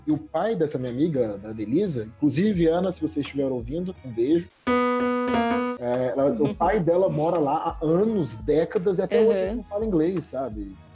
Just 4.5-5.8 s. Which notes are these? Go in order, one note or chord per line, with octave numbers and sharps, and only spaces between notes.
B3
B3
B3
A#3
B3